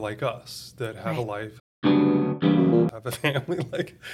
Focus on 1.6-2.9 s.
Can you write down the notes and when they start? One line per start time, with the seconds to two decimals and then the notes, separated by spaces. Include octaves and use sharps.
1.84 D2 G2 C#3 F#3 B3 D4
2.42 E2 G2 C#3 E3 G3 A#3
2.57 F#2
2.72 A#2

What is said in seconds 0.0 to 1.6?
like us that have right. a life,